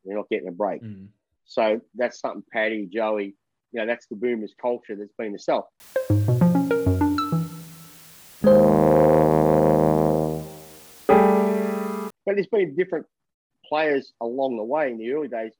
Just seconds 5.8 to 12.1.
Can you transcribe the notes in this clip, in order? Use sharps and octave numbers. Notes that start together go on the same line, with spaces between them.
C5
G#2
B2
F3
C#4
A#4
F#2
D4
E6
E3
D#2 G#3 C5
G3 A3 G4 G#4